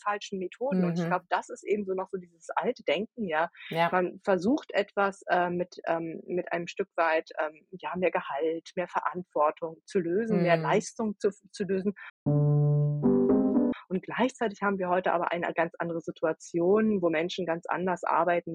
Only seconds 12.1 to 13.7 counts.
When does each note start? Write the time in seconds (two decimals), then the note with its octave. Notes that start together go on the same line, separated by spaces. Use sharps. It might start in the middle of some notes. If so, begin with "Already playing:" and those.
12.26 D3
13.02 G3 B3
13.29 G#3 C4
13.54 B3 D4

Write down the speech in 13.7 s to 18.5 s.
Und gleichzeitig haben wir heute aber eine ganz andere Situation, wo Menschen ganz anders arbeiten,